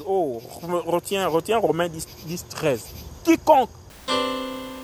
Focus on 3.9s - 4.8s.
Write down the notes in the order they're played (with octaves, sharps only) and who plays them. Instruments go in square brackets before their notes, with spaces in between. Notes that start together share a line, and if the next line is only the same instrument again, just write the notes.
[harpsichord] C4 D4 G4 B4